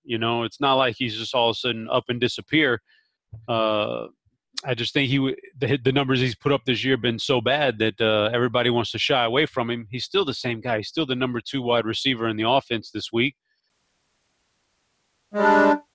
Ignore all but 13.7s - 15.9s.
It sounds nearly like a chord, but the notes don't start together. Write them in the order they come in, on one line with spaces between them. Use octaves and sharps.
G#3 G3 D4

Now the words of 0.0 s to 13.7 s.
You know, it's not like he's just all of a sudden up and disappear. Uh, I just think he the, the numbers he's put up this year have been so bad that uh, everybody wants to shy away from him. He's still the same guy. He's still the number two wide receiver in the offense this week,